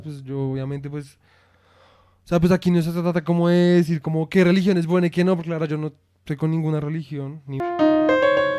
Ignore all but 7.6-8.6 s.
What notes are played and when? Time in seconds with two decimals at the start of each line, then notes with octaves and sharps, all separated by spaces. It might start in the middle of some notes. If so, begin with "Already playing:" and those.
Already playing: F4
7.79 D#4
8.09 C5
8.22 C#5
8.37 C#5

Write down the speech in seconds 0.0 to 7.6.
pues yo obviamente, pues... O sea, pues aquí no se trata como de decir como qué religión es buena y qué no, porque claro, yo no estoy con ninguna religión, ni